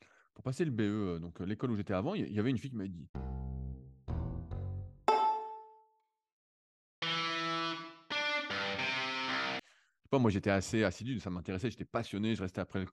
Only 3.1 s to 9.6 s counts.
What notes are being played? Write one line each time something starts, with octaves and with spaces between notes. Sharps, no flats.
C2
D#1 A1 E2
F#1
A4
E3
D4
G2
C3
C2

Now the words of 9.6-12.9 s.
Je sais pas, moi, j'étais assez assidu, ça m'intéressait, j'étais passionné, je restais après le